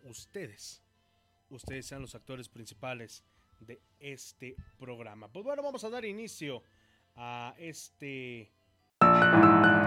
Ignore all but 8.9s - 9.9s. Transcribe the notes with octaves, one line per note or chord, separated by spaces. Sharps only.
A#1 E6
F#6
G#2 E3
E6
F#6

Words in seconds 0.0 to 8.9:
ustedes, ustedes sean los actores principales de este programa. Pues bueno, vamos a dar inicio a este